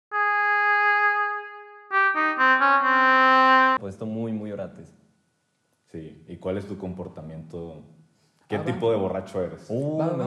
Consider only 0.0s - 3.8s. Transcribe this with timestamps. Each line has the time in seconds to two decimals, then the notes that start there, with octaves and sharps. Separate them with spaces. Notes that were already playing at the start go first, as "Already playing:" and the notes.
0.13 G#4
1.92 G4
2.15 D#4
2.38 C4
2.61 C#4
2.83 C4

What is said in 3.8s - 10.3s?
puesto muy, muy orates. Sí, ¿y cuál es tu comportamiento? ¿Qué Ah, va. tipo de borracho eres? Uh, Va, me va.